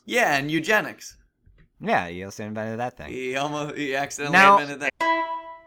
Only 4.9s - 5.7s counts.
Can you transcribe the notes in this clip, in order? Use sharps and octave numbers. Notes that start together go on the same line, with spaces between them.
E4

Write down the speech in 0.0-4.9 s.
Yeah, and eugenics. Yeah, he also invented that thing. He almost he accidentally Now- invented that.